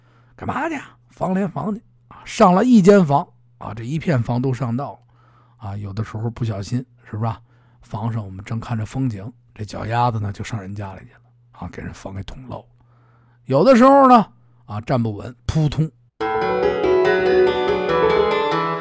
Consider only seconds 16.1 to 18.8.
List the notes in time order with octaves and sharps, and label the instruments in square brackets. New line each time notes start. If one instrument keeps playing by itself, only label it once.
[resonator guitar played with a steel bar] A2 [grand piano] A4
[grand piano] A4
[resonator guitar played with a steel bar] F#3
[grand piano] B4
[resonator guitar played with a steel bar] C#4 [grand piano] G#4
[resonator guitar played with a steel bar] E4 [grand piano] F#4
[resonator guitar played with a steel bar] F#3 [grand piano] G#4
[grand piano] F#4
[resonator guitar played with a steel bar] B3
[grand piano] F#4
[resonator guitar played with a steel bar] D4 [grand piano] F#4
[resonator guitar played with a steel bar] F#3 [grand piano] G#4
[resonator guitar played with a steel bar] E3 [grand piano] B4
[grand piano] A4
[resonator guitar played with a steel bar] G#3
[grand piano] G#4
[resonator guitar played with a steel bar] D4
E3